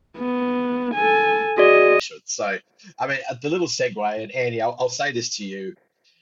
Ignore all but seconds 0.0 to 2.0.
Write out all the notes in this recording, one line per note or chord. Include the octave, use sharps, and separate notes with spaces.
B3
A4 G#5
F#4 G#4 D5 D#5